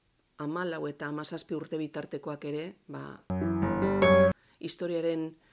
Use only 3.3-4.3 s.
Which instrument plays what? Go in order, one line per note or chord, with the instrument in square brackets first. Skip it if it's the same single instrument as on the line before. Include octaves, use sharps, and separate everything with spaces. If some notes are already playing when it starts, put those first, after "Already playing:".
Already playing: [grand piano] F#2
E3
G1
G3
[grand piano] F#2 [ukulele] C#5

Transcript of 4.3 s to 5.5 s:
historiaren